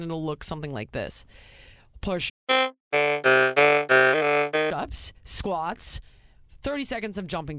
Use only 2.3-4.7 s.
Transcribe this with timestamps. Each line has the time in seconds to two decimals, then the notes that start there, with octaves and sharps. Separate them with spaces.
2.49 C4
2.93 D3
3.25 C3
3.57 D3
3.89 C3
4.14 D#3
4.21 D3
4.53 D#3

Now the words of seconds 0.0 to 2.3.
and it'll look something like this push